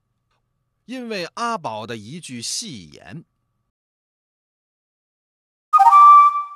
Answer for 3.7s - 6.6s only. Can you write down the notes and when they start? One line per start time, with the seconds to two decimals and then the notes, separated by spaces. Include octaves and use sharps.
5.73 D#6
5.79 G5
5.85 A#5
5.91 D6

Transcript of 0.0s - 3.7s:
因为阿宝的一句戏言，